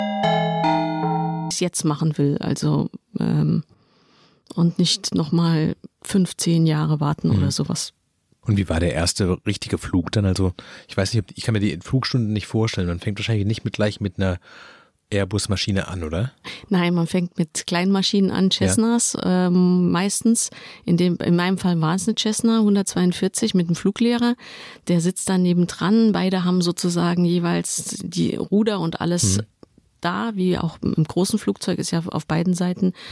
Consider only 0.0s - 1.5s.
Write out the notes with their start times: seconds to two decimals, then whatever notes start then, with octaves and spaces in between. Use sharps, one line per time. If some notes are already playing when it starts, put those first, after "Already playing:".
Already playing: G#3 D#5 G5
0.23 E3 E5 G#5
0.64 D#4 G5 A#5
1.03 E3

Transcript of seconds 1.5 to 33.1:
es jetzt machen will. Also ähm, und nicht nochmal 15 Jahre warten mhm. oder sowas. Und wie war der erste richtige Flug dann? Also ich weiß nicht, ich kann mir die Flugstunden nicht vorstellen. Man fängt wahrscheinlich nicht mit gleich mit einer Airbus-Maschine an, oder? Nein, man fängt mit kleinen Maschinen an, Cessnas ja. ähm, meistens. In, dem, in meinem Fall war es eine Cessna 142 mit einem Fluglehrer. Der sitzt dann nebendran. Beide haben sozusagen jeweils die Ruder und alles mhm. Da, wie auch im großen Flugzeug ist ja auf beiden Seiten